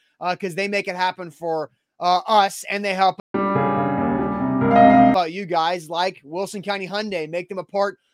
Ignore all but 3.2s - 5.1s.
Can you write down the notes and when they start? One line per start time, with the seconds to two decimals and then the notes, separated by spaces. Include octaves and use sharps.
3.34 G3
3.55 C#3 G#4
3.77 C#3
3.97 D#2
4.19 G3
4.40 C3
4.61 C#2 A#4
4.71 F5
4.76 D#5
4.82 C3
4.90 F5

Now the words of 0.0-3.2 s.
because uh, they make it happen for uh, us and they help